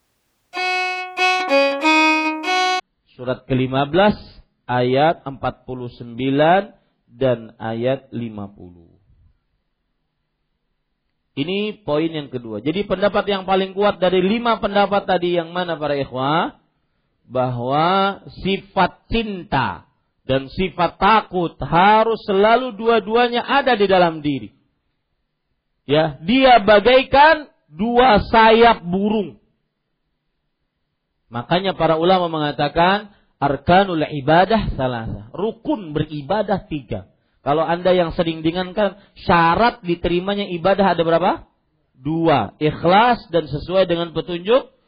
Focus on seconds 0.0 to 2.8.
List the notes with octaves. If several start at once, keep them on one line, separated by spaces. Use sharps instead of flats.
F#4
F#4
C#4
D#4
F#4